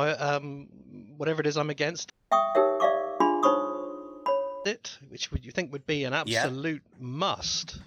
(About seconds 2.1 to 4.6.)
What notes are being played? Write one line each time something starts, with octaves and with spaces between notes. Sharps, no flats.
E5 G5 C#6 D#6
D#4 G4 A#4 C#5 E5
D5 E5 F5 C#6 D6
D4 F4 G#4 B5 C6
D#4 C5 C#5 B5 C#6 D#6
C#5 B5